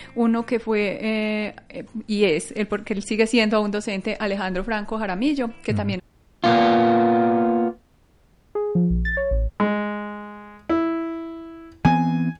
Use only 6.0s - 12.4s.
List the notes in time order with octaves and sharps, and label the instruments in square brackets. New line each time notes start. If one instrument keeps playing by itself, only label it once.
[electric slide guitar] A#3 B3 F4
[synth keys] G#4
F3
A#1
A6
C#5
A1
[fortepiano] G#3
E4
[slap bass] E3 B3 C4 [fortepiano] G#5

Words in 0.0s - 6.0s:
Uno que fue, y es, el, porque él sigue siendo un docente, Alejandro Franco Jaramillo, que también